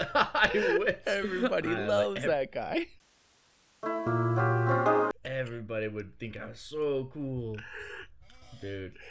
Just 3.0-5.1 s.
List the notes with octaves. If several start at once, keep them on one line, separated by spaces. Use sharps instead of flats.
A3 E4
A#2 A#3
F#3 F4 G4
C4 C#4 F4
G#3 D#4 G#4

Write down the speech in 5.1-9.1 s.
Everybody would think I was so cool, dude.